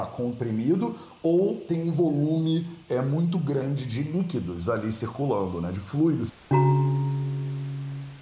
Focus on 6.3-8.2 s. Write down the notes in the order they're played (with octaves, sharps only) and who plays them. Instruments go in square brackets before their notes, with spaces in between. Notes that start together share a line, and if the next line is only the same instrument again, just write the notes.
[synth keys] C#3 [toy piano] D4 F#4 A#5